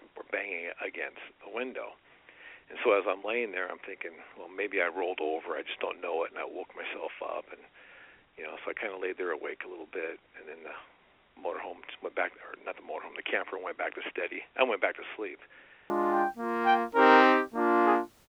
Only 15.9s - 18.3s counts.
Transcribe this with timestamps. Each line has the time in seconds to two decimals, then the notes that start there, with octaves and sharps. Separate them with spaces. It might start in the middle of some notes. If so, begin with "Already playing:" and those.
Already playing: G#3 D4 F4
16.08 G5
16.37 A#3 F4
16.66 G5
16.95 C4 D#4 G4 A#4
17.54 A#3 D4 F4
17.83 G#4